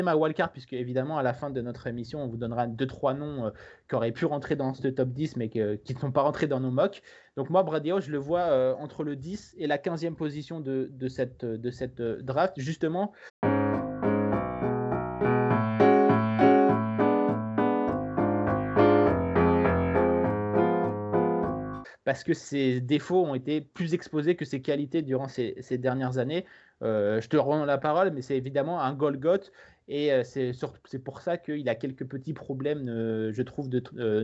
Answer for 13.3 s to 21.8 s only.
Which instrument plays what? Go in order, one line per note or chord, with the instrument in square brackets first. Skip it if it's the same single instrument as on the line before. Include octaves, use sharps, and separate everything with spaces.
[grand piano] G#2 G#3 C#4
G#1
G#2 G#3 C#4
B1
B2 G#3
B1
B2 G#3
A2
G#3 C#4 F#4
A2
G#3 C#4 F#4
A2
G#3 B3 D4
A2
G#3 B3 D4
G#1
G#2 G#3 D4 F4
G#1
G#2 G#3 D4 F4
F1
F2 F3 G#3
F1
F2 F3 G#3
G#2
F3 G#3 B3 F4
G#2
F3 G#3 B3 F4
G#1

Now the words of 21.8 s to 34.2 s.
parce que ses défauts ont été plus exposés que ses qualités durant ces, ces dernières années. Euh, je te rends la parole, mais c'est évidemment un Golgoth. Et euh, c'est pour ça qu'il a quelques petits problèmes, euh, je trouve, au